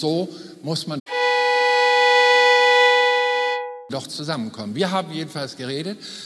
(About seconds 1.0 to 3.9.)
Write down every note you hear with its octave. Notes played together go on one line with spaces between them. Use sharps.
B4 G#5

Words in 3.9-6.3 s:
doch zusammenkommen. Wir haben jedenfalls geredet.